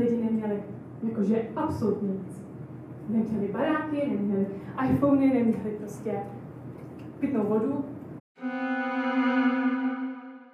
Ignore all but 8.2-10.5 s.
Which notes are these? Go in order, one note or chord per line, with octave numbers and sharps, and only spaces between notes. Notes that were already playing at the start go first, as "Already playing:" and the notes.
B3 C4